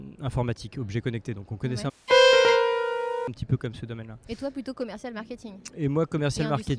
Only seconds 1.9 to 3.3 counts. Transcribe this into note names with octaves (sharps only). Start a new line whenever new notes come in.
B4 C5
A#4
A#4